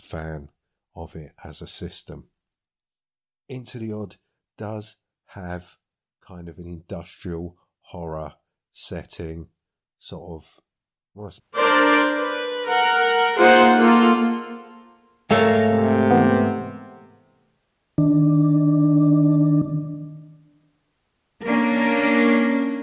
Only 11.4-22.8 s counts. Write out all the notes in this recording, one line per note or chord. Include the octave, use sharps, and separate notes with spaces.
D4 A#4 C5 D5
B4
A#4 F#5
A#3 D#4 F4 G#4 C5 F#5
A#3 F4 A4
G#2 A3 A#4 C#5 F5
C3
E3 B3
D#3 D4
A#3 C#4 D4 A#4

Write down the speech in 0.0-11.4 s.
fan of it as a system. Into the Odd does have kind of an industrial horror setting, sort of almost